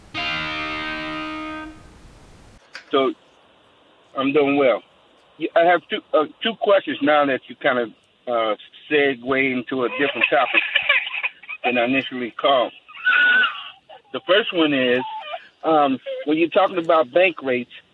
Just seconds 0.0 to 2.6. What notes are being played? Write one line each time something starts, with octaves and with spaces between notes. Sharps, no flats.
D#4 F5